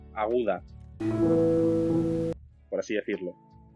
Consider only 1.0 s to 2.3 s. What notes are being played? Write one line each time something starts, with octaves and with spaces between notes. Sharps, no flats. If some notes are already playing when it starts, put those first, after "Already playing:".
Already playing: A2
E4
E3 B3
A2
E3 B3